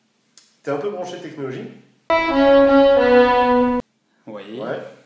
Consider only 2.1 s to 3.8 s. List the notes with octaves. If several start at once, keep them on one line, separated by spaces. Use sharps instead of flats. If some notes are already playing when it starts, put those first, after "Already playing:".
Already playing: E4
C#4
C#4
B3